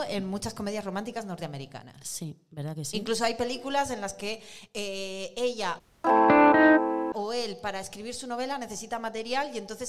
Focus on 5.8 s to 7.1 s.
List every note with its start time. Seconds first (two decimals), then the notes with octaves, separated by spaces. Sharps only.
6.04 A3 C4 E4
6.30 D4
6.54 D#4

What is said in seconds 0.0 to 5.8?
en muchas comedias románticas norteamericanas. Sí, ¿verdad que sí? Incluso hay películas en las que eh, ella